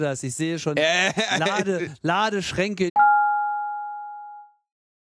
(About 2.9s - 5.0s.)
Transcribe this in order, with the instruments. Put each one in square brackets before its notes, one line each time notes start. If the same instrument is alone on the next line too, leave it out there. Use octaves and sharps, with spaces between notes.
[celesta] G#5 F6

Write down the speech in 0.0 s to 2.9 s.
das. Ich sehe schon Äh, Lade, Ladeschränke,